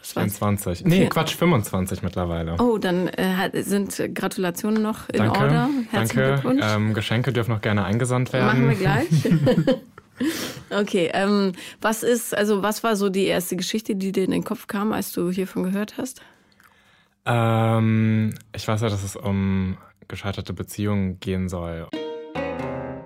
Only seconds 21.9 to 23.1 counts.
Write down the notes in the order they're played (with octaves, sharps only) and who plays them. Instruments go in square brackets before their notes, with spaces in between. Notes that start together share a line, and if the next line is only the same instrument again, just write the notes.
[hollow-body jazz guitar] D#4 A#4
[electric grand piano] E2 C5 [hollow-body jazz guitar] B3 C#4
[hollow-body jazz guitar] C#2 C3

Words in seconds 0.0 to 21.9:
24. Nee, ja. Quatsch, 25 mittlerweile. Oh, dann äh, sind Gratulationen noch in danke, Order. Herzlichen danke. Glückwunsch. Ähm, Geschenke dürfen noch gerne eingesandt werden. Machen wir gleich. okay, ähm, was ist, also was war so die erste Geschichte, die dir in den Kopf kam, als du hiervon gehört hast? Ähm, ich weiß ja, dass es um gescheiterte Beziehungen gehen soll.